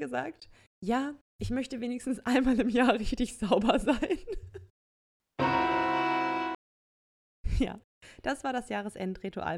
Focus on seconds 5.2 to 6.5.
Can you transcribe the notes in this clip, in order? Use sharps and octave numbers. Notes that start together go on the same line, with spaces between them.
C#2 C4 E4 F#4 A#5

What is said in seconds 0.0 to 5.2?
gesagt, ja, ich möchte wenigstens einmal im Jahr richtig sauber sein.